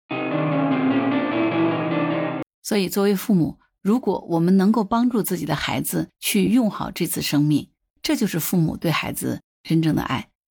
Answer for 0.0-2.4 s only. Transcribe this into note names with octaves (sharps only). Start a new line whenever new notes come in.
C3 D#4
D#3 D4
C3 C#4
A#2 C4
A#2 C#4
A#2 D4
A#2 E4
E3 E4
C3 D#4
E3 D4
C3 D#4